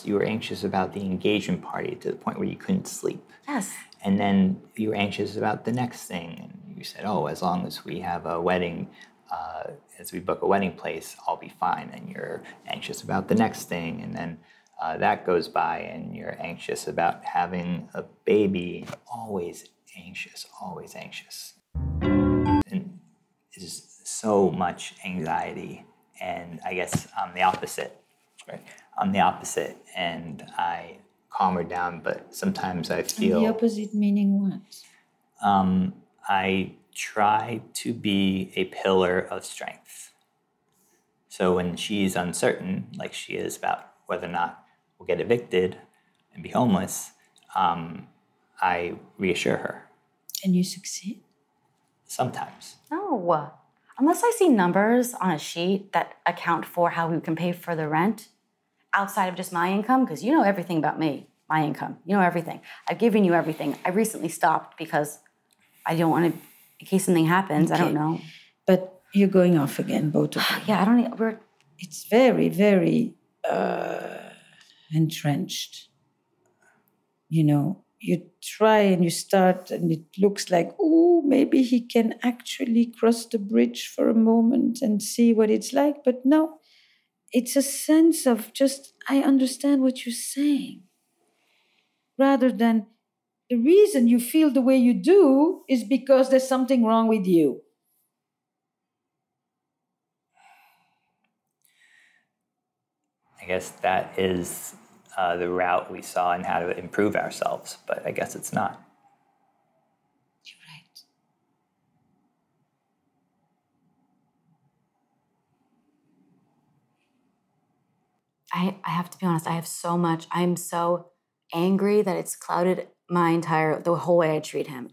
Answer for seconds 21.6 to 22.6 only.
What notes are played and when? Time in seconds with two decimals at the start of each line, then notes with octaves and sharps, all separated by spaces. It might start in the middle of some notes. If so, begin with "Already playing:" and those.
21.75 D#2 C3
22.01 E1 G2 A#2 G3 D4 F#4
22.46 F2 F3 D4 A5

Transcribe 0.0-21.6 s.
You were anxious about the engagement party to the point where you couldn't sleep. Yes. And then you were anxious about the next thing. And you said, oh, as long as we have a wedding, uh, as we book a wedding place, I'll be fine. And you're anxious about the next thing. And then uh, that goes by, and you're anxious about having a baby. Always anxious, always anxious.